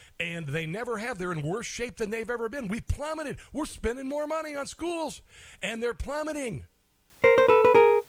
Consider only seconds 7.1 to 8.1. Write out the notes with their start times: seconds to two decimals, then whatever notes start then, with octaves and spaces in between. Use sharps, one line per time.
7.24 A#4 C5
7.38 C5
7.48 A4 B4
7.65 B4
7.75 G#4 A#4